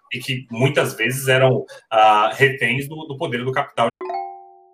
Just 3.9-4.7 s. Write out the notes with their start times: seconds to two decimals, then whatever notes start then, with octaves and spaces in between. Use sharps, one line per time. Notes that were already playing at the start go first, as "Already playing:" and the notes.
4.01 F#4
4.05 A5
4.09 F5
4.14 G5